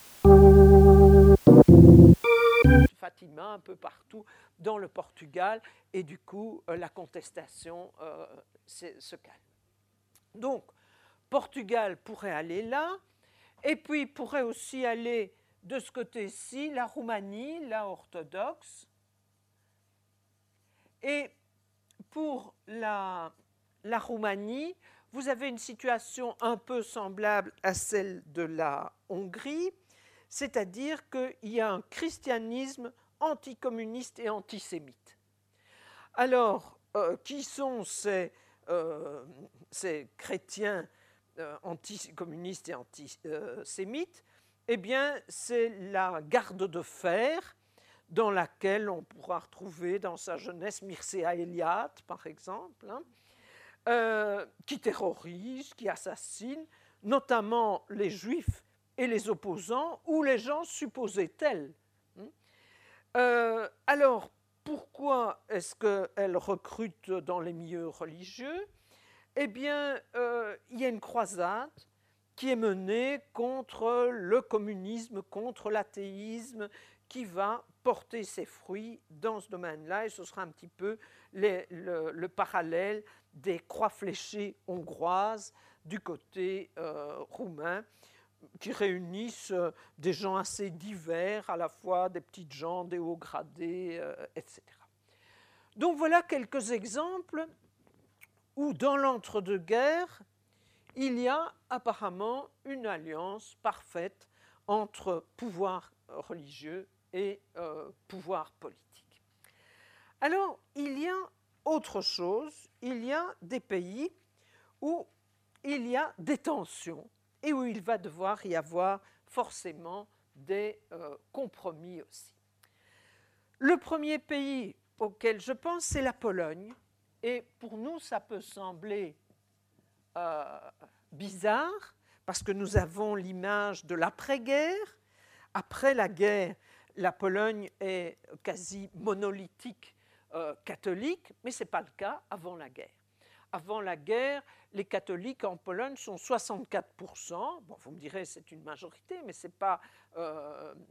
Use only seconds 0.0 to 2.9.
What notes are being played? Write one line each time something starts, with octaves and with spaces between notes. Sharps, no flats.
D2 G3 G4
C3 D#3 F#3 A#3 B3 D4
E2 A2 C3 E3 F3
A#4 D6
D2 C#3 B3 G5